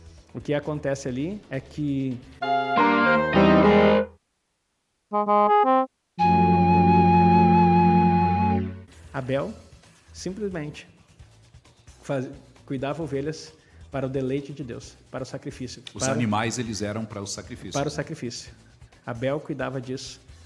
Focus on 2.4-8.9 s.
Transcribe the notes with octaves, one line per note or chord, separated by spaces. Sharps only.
C3 G#4 F5
G2 A#3 D4 A#5 C6
D#2 C5
E2 E3 G3 C4 D#4 D#5
G#3 A#4 C5
G#3
G#3
G#4
C4
F#2 F3 F#3 A3 G#5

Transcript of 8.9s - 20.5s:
Abel simplesmente faz, cuidava ovelhas para o deleite de Deus, para o sacrifício. Os para, animais eles eram para o sacrifício. Para o sacrifício. Abel cuidava disso